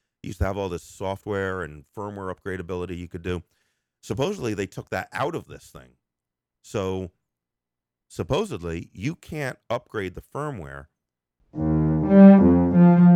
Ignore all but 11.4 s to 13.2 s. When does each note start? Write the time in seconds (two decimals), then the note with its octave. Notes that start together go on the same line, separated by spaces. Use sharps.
11.56 D#2
12.07 G3
12.44 F2
12.77 F3